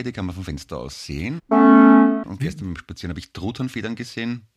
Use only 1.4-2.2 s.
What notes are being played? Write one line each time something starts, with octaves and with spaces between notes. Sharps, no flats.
A3 B3 C#4